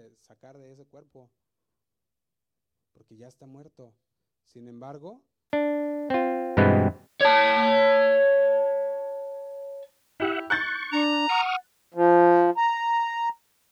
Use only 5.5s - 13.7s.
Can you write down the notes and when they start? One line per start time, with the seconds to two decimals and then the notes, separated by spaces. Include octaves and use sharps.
5.53 D4
6.10 C4 F4
6.57 G2 B2 E3 G#3 B3 C4
7.21 C#5 A5
10.20 E4 G4 E5 F#5
10.50 C#6 F#6 G6 A6
10.92 D4 A#5
11.29 F#5 C#6 D#6 F6
11.94 F3
12.57 A#5